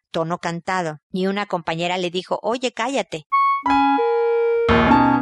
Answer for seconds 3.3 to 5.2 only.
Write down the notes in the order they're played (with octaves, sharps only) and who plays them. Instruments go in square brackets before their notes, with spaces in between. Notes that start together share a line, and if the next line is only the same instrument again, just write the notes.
[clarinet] C#6
[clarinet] C#4 [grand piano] G#5 B5
[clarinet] A#4
[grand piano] A#1 D#2
[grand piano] B2 D#4 A5 [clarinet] C#4